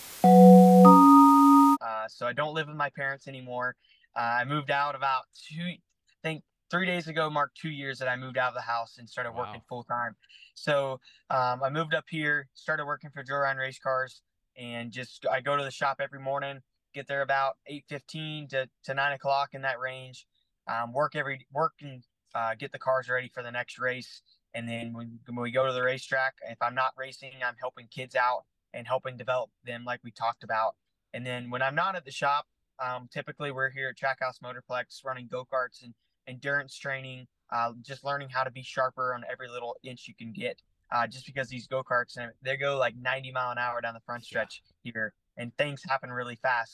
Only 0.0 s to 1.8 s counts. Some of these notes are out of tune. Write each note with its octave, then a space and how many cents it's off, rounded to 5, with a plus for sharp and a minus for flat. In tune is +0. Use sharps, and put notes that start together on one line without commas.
F#3 -5 B4 +15
C#4 +20 A#5 +0 D#6 -10